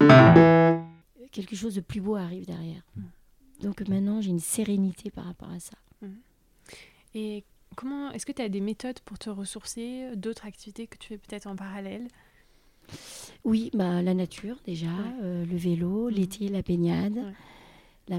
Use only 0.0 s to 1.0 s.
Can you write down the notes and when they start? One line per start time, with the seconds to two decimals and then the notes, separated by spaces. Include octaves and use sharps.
0.01 D3
0.09 C3
0.18 A2
0.27 E2
0.36 E3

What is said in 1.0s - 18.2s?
quelque chose de plus beau arrive derrière. Mm. Donc maintenant, j'ai une sérénité par rapport à ça. Et comment est-ce que tu as des méthodes pour te ressourcer, d'autres activités que tu fais peut-être en parallèle? Oui, bah, la nature déjà, Ouais. euh, le vélo, Mhm. l'été, la baignade, Ouais. la